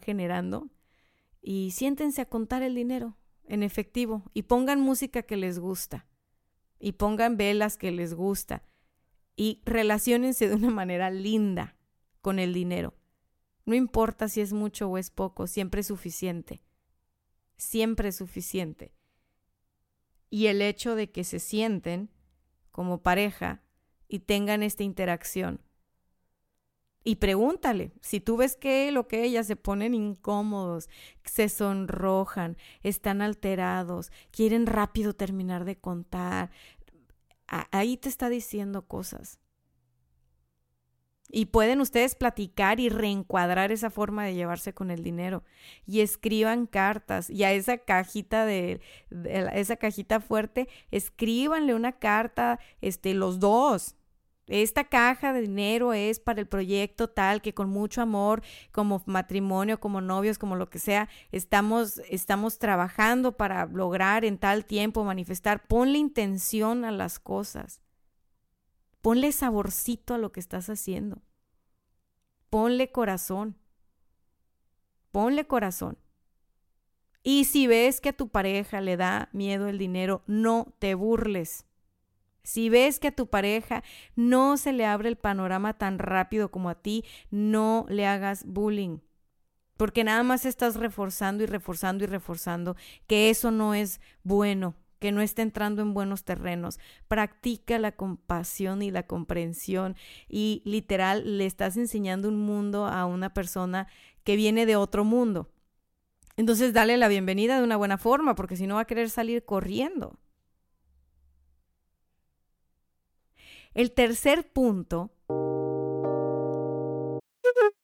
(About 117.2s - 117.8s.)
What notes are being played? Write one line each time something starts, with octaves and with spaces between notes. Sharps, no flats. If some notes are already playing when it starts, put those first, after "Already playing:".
B4
B4
G#4